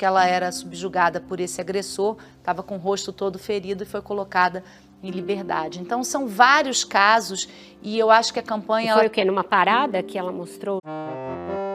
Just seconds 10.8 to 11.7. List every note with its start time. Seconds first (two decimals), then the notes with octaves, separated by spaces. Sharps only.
10.85 D#3
11.05 C3
11.26 F2
11.47 G3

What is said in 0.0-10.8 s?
ela era subjugada por esse agressor, estava com o rosto todo ferido e foi colocada em liberdade. Então são vários casos e eu acho que a campanha. Foi ela... o quê? Numa parada que ela mostrou